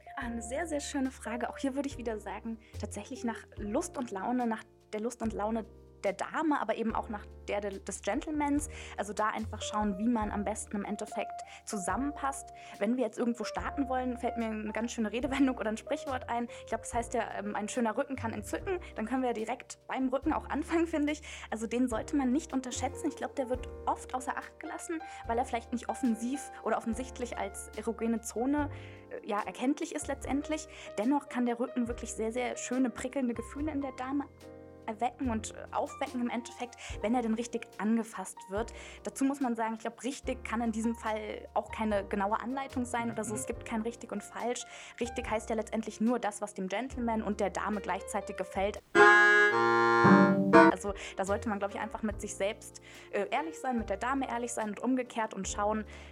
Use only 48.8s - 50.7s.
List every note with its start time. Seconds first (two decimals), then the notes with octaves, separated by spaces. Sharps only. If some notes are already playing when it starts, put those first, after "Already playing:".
48.95 G#3 F4 G#4
49.52 A#2
50.04 D3 F#3 G3
50.53 E3 E4 A#4